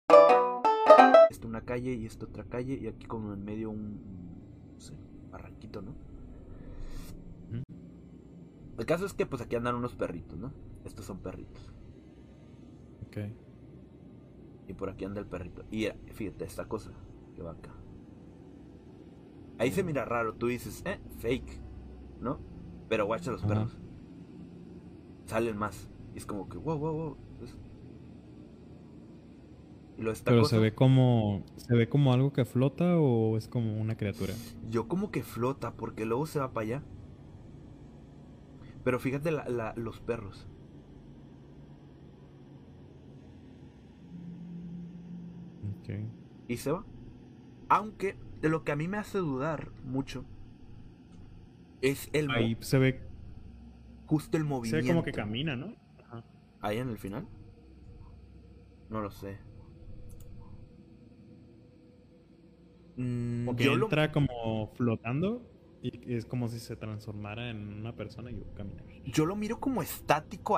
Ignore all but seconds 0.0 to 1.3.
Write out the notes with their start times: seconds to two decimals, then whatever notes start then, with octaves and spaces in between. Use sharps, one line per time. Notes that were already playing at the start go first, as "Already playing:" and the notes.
0.10 E3 D5
0.29 F#3 B3
0.65 A4
0.86 C#3 A4 D#5
0.98 C4 F#4 G#4 G5
1.14 E5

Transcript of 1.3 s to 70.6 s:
esto una calle y esto otra calle y aquí como en medio un, no sé, barranquito, ¿no? El caso es que pues aquí andan unos perritos, ¿no? Estos son perritos. Ok. Y por aquí anda el perrito. Y fíjate, esta cosa que va acá. Ahí se mira raro, tú dices, eh, fake, ¿no? Pero guacha los perros. Salen más. Y es como que, wow, wow, wow. Lo Pero cosa, se ve como. ¿Se ve como algo que flota o es como una criatura? Yo como que flota porque luego se va para allá. Pero fíjate la- la- los perros. Ok. Y se va. Aunque de lo que a mí me hace dudar mucho es el Ahí se ve, justo el se movimiento. ve como que camina, ¿no? Ajá. Ahí en el final. No lo sé. Mm, yo lo- entra como flotando y es como si se transformara en una persona y yo caminar. yo lo miro como estático